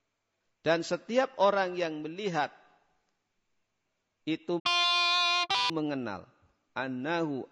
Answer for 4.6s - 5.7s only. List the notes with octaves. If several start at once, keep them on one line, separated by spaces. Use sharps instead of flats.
F4
G4 B4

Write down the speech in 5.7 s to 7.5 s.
mengenal annahu